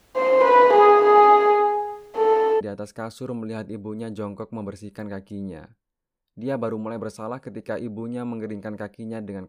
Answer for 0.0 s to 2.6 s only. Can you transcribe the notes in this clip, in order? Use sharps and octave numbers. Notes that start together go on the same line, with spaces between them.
C5
B4
G#4
G#4
A4